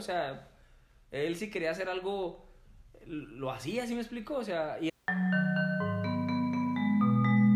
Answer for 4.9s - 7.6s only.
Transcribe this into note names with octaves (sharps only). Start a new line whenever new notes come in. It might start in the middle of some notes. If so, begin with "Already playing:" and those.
F#3
D#3
D#3
G#2
B3
B3
B3
G#3
B2
G#3